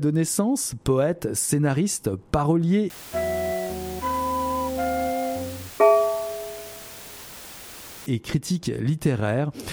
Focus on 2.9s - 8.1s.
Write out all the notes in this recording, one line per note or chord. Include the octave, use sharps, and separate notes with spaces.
E2 F#3 E5
D#2
C4 B5
F5
F#2
G#4 E5 A5